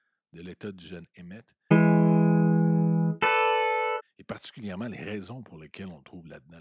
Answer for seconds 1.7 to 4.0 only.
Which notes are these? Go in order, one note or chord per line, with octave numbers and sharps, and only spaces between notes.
E3 G#3
A4 B4 D5